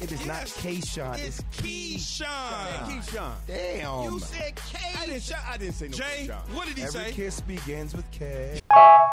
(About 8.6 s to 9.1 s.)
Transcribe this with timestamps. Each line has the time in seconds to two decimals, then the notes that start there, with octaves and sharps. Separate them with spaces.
8.71 G#5
8.73 C#6
8.76 E5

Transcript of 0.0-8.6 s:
It is yes, not Keyshawn. It's Keyshawn. Keyshawn. Damn. You said Keyshawn. I didn't, I didn't say no Jay, Keyshawn. what did he Every say? Every kiss begins with K.